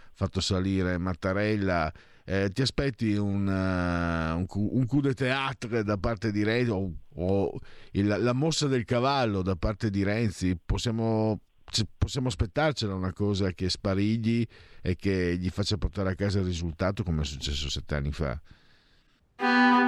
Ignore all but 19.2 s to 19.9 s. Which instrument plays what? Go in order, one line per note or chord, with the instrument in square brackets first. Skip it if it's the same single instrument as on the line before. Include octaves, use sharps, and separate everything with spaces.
[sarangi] B3 [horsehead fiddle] G4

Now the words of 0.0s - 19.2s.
fatto salire Mattarella. Eh, ti aspetti un, uh, un, un, coup de théâtre da parte di Renzi o, o il, la mossa del cavallo da parte di Renzi? Possiamo, possiamo aspettarcela una cosa che sparigli e che gli faccia portare a casa il risultato come è successo sette anni fa?